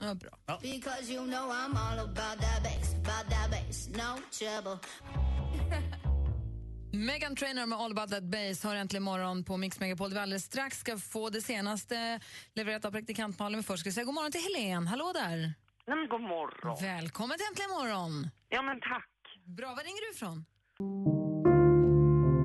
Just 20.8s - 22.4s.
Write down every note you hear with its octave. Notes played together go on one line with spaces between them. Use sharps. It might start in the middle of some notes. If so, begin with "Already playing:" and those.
Already playing: G3
D#3
D2 F4
D2
C3